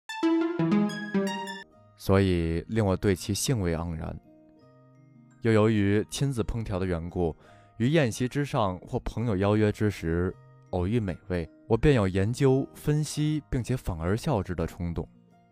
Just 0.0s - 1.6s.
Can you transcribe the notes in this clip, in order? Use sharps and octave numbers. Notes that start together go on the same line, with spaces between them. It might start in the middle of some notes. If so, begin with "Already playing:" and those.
A5
E4
F4
E3
G#3
G#6
G3
A#5
A6